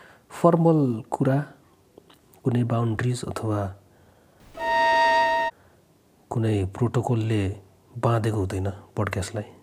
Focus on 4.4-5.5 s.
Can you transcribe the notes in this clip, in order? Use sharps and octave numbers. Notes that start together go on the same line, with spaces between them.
E5 A#5